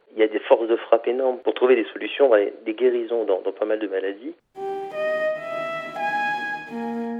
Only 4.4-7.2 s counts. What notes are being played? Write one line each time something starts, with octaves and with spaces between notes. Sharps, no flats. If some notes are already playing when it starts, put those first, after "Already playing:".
G4
D#5
E5
G#5
A#3